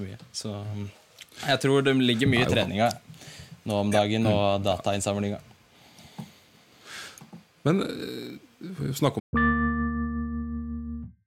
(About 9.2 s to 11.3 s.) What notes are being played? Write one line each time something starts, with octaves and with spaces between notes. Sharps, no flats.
D2 A#3 D6 A6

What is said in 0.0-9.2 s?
mye. Så um, jeg tror det ligger mye i treninga nå om dagen, og datainnsamlinga. Men uh, snakke